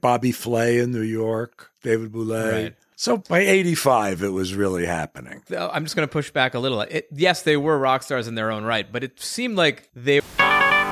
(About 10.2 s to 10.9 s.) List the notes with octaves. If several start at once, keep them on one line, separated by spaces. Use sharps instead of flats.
D3 G3 B3 C#5
D5
C#5
D5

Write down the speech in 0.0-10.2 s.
Bobby Flay in New York, David Bouley. Right. So by 85 it was really happening. I'm just going to push back a little. It, yes, they were rock stars in their own right, but it seemed like they